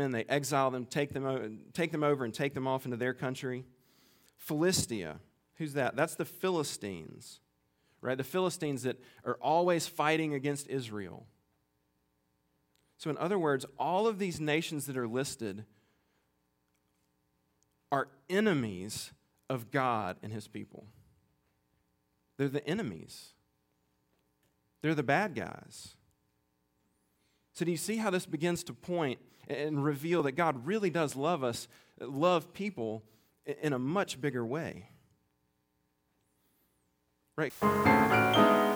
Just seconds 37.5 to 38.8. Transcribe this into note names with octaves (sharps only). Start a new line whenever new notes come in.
F#1 G#3 C6
G#1 D2 C#3 C4 A5 C7
A1 F#4 F6 F#6 D7
G#3 B3 D4 D#4 E5 G7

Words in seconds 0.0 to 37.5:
in, they exile them, take them, take them over, and take them off into their country. Philistia. Who's that? That's the Philistines. Right? The Philistines that are always fighting against Israel. So, in other words, all of these nations that are listed are enemies of God and his people. They're the enemies, they're the bad guys. So, do you see how this begins to point and reveal that God really does love us, love people in a much bigger way? Right?